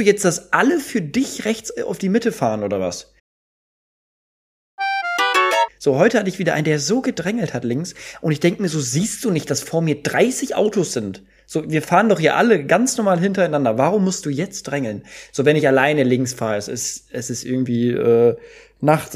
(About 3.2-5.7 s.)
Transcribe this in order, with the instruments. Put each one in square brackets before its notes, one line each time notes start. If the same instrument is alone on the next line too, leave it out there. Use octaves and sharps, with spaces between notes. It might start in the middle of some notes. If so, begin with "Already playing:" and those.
[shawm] G5
F5
[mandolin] G4 [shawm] B4
[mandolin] F#4 C#5 [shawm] A4
[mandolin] C#5 E5 A#5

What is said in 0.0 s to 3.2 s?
du jetzt, dass alle für dich rechts auf die Mitte fahren oder was?